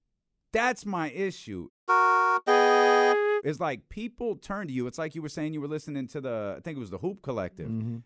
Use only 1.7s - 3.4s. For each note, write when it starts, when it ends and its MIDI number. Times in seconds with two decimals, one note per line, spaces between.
1.89 2.37 66
1.89 2.37 70
2.47 3.12 59
2.47 3.37 68
2.47 3.12 75
2.47 3.12 79